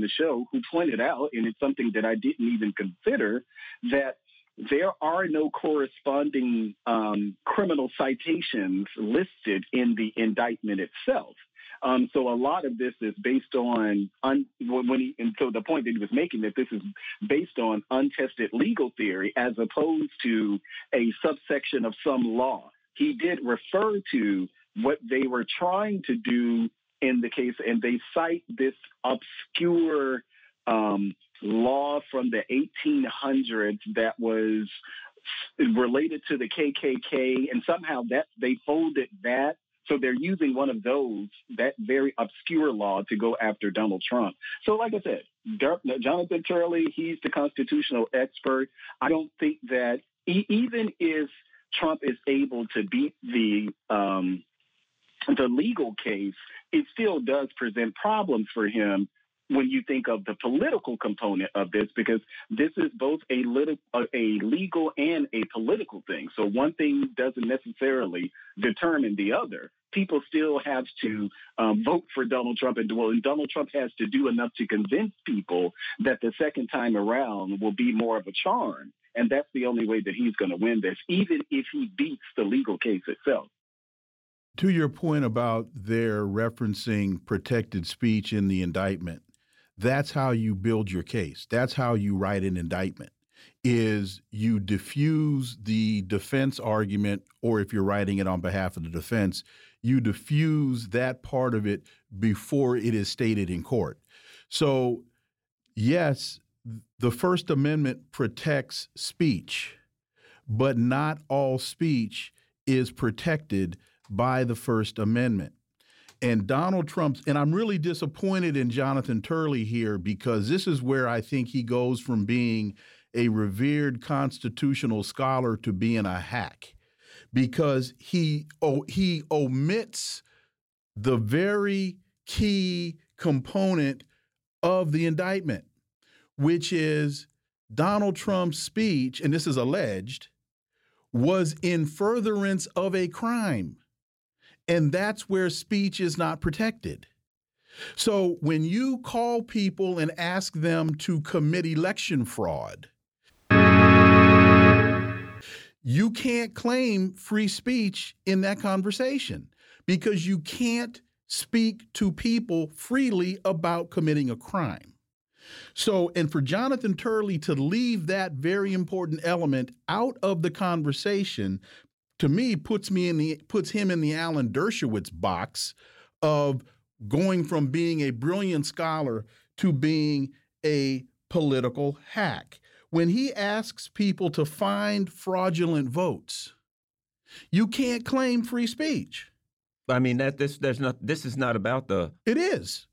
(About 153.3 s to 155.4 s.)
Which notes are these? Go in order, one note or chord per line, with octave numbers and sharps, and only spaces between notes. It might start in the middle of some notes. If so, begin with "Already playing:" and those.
F#2 A2 C#4 G#4 D#5 E6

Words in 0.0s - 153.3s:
the show who pointed out, and it's something that I didn't even consider, that there are no corresponding um, criminal citations listed in the indictment itself. Um, so a lot of this is based on un, when he, and so the point that he was making that this is based on untested legal theory as opposed to a subsection of some law. He did refer to what they were trying to do in the case, and they cite this obscure um, law from the 1800s that was related to the KKK, and somehow that they folded that so they're using one of those, that very obscure law to go after Donald Trump. So like I said, Jonathan Turley, he's the constitutional expert. I don't think that even if Trump is able to beat the um, the legal case, it still does present problems for him when you think of the political component of this, because this is both a, little, a legal and a political thing. So one thing doesn't necessarily determine the other. People still have to um, vote for Donald Trump, and well, Donald Trump has to do enough to convince people that the second time around will be more of a charm. And that's the only way that he's going to win this, even if he beats the legal case itself. To your point about their referencing protected speech in the indictment, that's how you build your case. That's how you write an indictment is you diffuse the defense argument or if you're writing it on behalf of the defense, you diffuse that part of it before it is stated in court. So, yes, the First Amendment protects speech, but not all speech is protected by the First Amendment and Donald Trump's, and I'm really disappointed in Jonathan Turley here because this is where I think he goes from being a revered constitutional scholar to being a hack because he oh, he omits the very key component of the indictment, which is Donald Trump's speech, and this is alleged, was in furtherance of a crime. And that's where speech is not protected. So when you call people and ask them to commit election fraud,